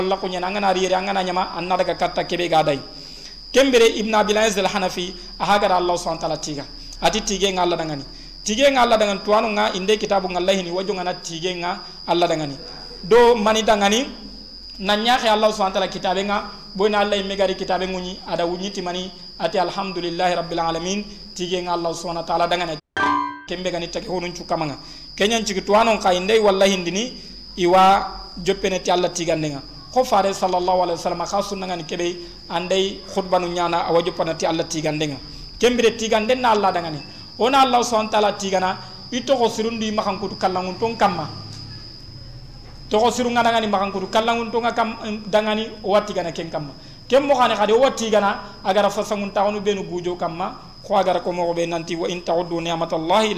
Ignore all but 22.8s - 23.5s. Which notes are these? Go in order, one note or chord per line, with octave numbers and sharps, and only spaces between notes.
B5 C6 D6 G6